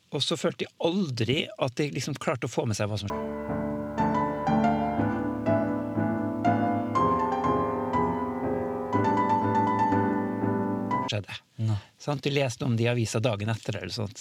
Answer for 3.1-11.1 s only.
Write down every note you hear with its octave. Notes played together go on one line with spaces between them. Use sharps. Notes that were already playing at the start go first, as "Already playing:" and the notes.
Already playing: D2 D3 A3 B5
D2 D3 A3
D2 D3 A3 A5
B5
D2 D3 A3 G5
F5
A2 E3 B3 D4
A2 E3 B3 D4 E5
A2 E3 B3 D4
A2 E3 B3 D4 F5
E2 C3 F3 C6
A5
G5
E2 C3 F3 C6
E2 C3 F3 B5
E2 C3 F3
A2 G3 B3 D4 B5
A5
B5
A5
A2 G3 B3 D4
A5
B5
A5
A2 G3 B3 D4 A5
A2 G3 B3 D4
C3 B5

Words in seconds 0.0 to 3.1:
og så følte de aldri at de liksom klarte å få med seg hva som